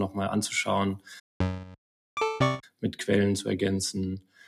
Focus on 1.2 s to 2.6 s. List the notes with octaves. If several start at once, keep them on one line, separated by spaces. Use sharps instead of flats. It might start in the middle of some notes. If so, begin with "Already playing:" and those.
F#2
A4 D6
C3 D5 C#6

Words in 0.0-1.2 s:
nochmal anzuschauen,